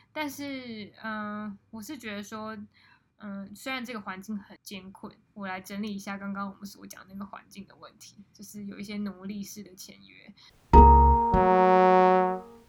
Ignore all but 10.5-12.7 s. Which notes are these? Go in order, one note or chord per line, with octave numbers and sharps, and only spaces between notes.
C#2 A#3 E4 G#4 A#5
F#3 A3